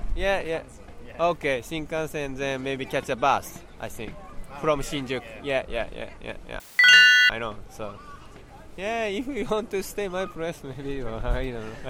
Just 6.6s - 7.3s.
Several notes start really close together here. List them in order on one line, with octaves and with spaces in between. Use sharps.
B6 F#6 F7 A6